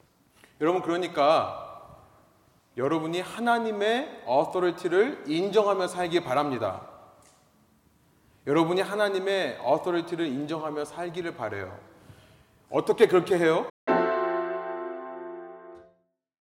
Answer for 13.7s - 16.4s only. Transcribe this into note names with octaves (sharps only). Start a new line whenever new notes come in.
F3 C4 F#4 A4 C5 E5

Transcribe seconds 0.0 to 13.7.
여러분, 그러니까 여러분이 하나님의 authority를 인정하며 살기 바랍니다. 여러분이 하나님의 authority를 인정하며 살기를 바래요. 어떻게 그렇게 해요?